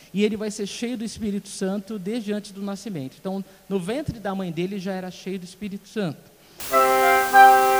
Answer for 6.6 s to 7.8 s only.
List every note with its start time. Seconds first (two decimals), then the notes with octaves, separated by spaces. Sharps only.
6.72 C4 G4 E5
7.03 F5
7.33 C4 G4 G5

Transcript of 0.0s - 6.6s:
E ele vai ser cheio do Espírito Santo desde antes do nascimento. Então, no ventre da mãe dele já era cheio do Espírito Santo.